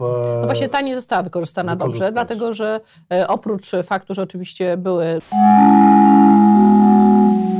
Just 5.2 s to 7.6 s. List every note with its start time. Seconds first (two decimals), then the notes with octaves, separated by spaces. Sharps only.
5.32 G#3 F#5
5.44 G#5
5.56 C#4 E4 A5
5.68 G#5
5.81 G#3
6.04 C#4 E4
6.29 G#3
6.53 B3 F#4
6.76 G#3 F#5
7.00 B3 F#4
7.24 F#3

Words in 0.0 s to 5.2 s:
E... No właśnie ta nie została wykorzystana dobrze, dlatego że e, oprócz faktu, że oczywiście były